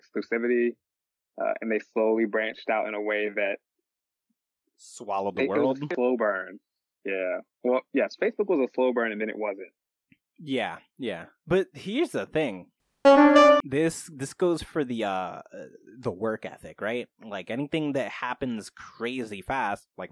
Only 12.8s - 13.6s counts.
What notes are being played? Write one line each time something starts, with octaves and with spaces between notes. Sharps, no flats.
C#4
D4
D5